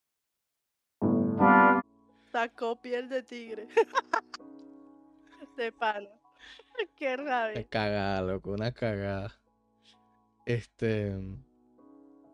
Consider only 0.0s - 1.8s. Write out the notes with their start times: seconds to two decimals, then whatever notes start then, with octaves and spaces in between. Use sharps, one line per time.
1.02 G1 A2
1.40 G3 B3 C4 D4 F4 B4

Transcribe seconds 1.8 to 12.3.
Sacó piel de tigre. de pana. Qué rabia. Una cagada, loco, una cagada. Este.